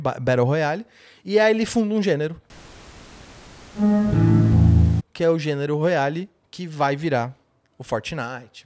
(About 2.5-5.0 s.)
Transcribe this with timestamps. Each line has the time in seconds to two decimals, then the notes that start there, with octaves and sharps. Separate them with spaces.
3.78 G#3
4.13 A1 D3 E3
4.52 E2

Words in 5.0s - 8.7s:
que é o gênero Royale, que vai virar o Fortnite,